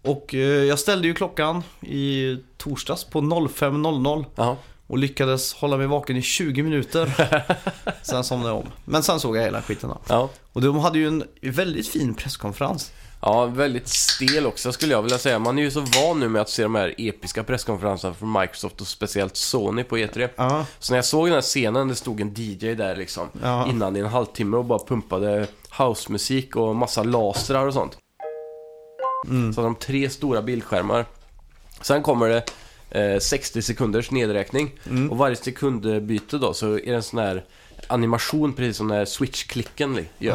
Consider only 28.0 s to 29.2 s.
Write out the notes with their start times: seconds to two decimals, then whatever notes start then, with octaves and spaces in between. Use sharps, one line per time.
28.20 A#4 D#5 G5
28.99 C5 G5 C6